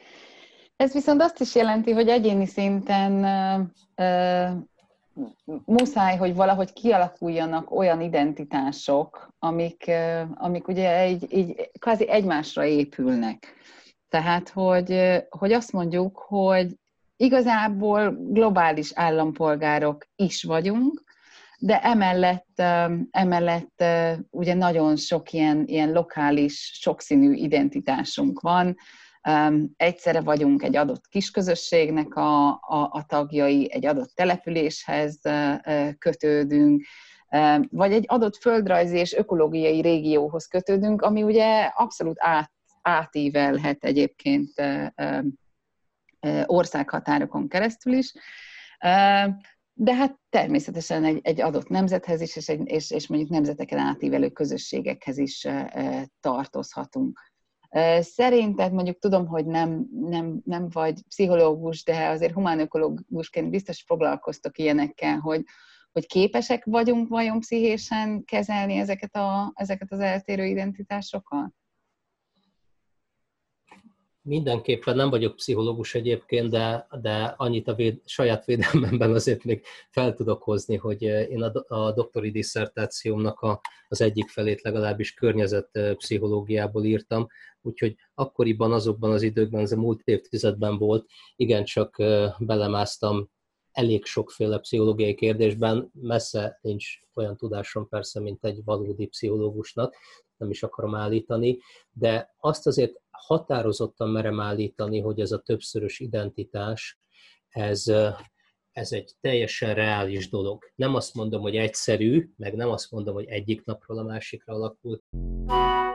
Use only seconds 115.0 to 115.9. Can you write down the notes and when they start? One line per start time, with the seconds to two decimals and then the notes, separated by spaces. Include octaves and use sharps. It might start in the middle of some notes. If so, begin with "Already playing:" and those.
115.13 F1
115.50 B3 F#4 B5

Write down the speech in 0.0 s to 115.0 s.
Ez viszont azt is jelenti, hogy egyéni szinten ö, muszáj, hogy valahogy kialakuljanak olyan identitások, amik, amik ugye egy, egy, kvázi egymásra épülnek. Tehát, hogy, hogy azt mondjuk, hogy igazából globális állampolgárok is vagyunk, de emellett, emellett ugye nagyon sok ilyen, ilyen lokális, sokszínű identitásunk van. Egyszerre vagyunk egy adott kisközösségnek a, a, a tagjai, egy adott településhez kötődünk, vagy egy adott földrajzi és ökológiai régióhoz kötődünk, ami ugye abszolút át, átívelhet egyébként országhatárokon keresztül is. De hát természetesen egy, egy adott nemzethez is, és, egy, és, és mondjuk nemzeteken átívelő közösségekhez is tartozhatunk. Szerinted mondjuk tudom, hogy nem, nem, nem vagy pszichológus, de azért humánökológusként biztos foglalkoztok ilyenekkel, hogy, hogy képesek vagyunk vajon pszichésen kezelni ezeket, a, ezeket az eltérő identitásokat? Mindenképpen nem vagyok pszichológus egyébként, de, de annyit a véd, saját védelmemben azért még fel tudok hozni, hogy én a, a doktori disszertációmnak a, az egyik felét legalábbis környezetpszichológiából írtam, úgyhogy akkoriban, azokban az időkben, ez a múlt évtizedben volt, igencsak belemásztam elég sokféle pszichológiai kérdésben, messze nincs olyan tudásom persze, mint egy valódi pszichológusnak, nem is akarom állítani, de azt azért határozottan merem állítani, hogy ez a többszörös identitás, ez, ez egy teljesen reális dolog. Nem azt mondom, hogy egyszerű, meg nem azt mondom, hogy egyik napról a másikra alakul